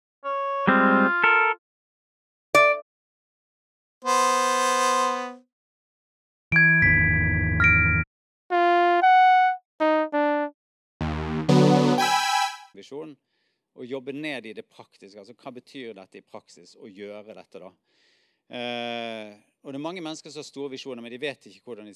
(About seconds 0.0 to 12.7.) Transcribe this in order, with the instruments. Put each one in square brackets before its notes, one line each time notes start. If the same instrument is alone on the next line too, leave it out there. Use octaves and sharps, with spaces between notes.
[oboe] C#5
[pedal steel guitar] G3 G#3 C4 [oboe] F4
[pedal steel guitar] A4 A#4
[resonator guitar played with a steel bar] D5
[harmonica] B3 C5
[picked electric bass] E3 [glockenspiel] G#6 D7
[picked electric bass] G#1 E2 D#3 [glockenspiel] B6
[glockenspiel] F6 A#6 D7
[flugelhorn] F4
F#5
D#4
D4
[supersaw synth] D#2
D3 F#3 B3
G5 G#5 B5 E6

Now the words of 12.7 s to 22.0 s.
visjon, og jobbe ned i det praktiske. altså Hva betyr dette i praksis å gjøre dette, da? Eh, og det er mange mennesker som har store visjoner, men de vet ikke hvordan de